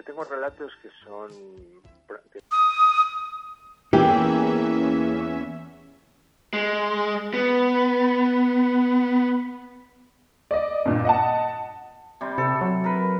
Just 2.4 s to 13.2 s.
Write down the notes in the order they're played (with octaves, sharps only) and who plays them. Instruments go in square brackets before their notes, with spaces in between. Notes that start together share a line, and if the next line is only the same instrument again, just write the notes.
[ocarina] D#6
[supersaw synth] E2 C#4 E5 [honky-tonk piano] E3 [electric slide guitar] A#3 G#4 [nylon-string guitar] G4
[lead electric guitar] G#3
B3
[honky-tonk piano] D5 D#5
G2 A#2
D#5 F#5 A5
[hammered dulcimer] C3 G3
[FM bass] C3 [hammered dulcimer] A4
[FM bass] F#3
[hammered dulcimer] A#4 B4